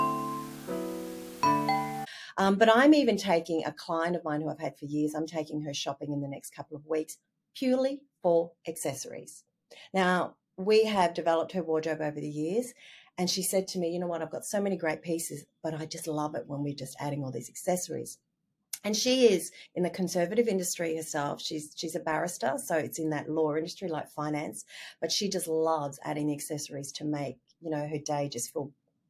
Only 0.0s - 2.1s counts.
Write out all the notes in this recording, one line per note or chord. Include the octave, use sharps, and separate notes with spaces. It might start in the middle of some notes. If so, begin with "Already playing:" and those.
Already playing: D3 A3 C4 E4 C6
F#3 B3 E4
D3 A3 D4 B5
G5